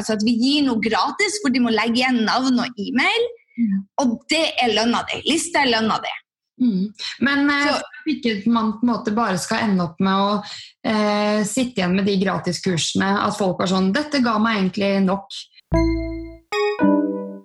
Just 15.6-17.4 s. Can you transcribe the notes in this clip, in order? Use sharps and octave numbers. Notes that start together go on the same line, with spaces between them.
A1 E4 C7
G#4 C#6 A#6 D#7
G3 D4 D#4 B4